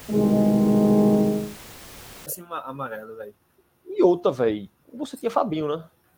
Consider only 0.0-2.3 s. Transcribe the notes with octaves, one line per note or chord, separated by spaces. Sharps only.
C2 B2 D#3 G#3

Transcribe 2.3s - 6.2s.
assim ma- amarelo, velho. E outra, velho. Você tinha Fabinho, né?